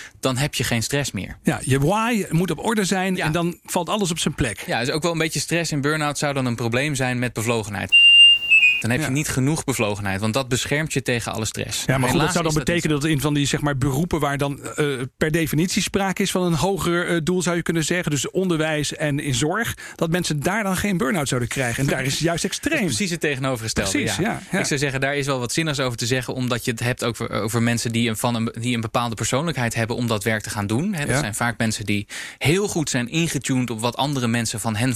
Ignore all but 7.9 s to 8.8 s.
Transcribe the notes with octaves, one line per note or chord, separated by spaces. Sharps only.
F7
E7
D#7